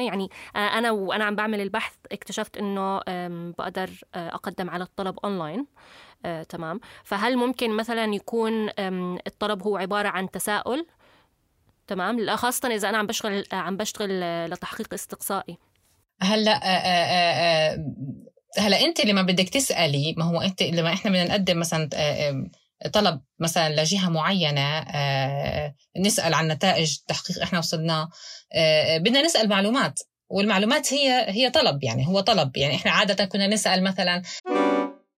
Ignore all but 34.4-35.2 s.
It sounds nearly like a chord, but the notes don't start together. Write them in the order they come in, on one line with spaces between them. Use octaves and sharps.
F#4 B3 D4 G3 C#4